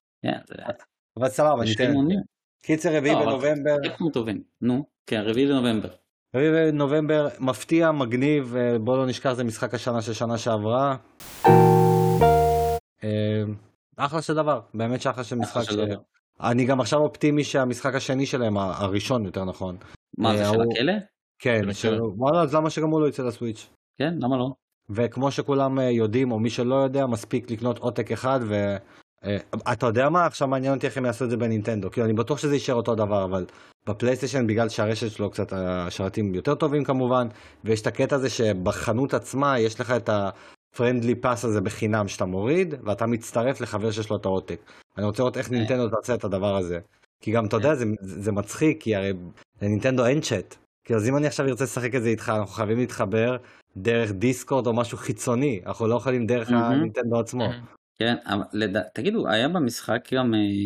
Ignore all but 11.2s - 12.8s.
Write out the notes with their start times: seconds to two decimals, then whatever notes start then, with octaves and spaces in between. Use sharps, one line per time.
11.45 A#2 E3 F#4 A#4 G5 A5
12.20 D#2 A#4 F5